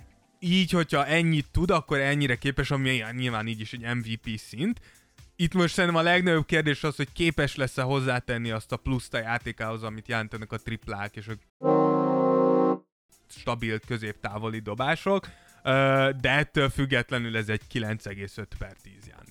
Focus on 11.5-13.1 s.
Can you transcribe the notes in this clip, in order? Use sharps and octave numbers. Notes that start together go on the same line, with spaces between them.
D#3 F#3 C4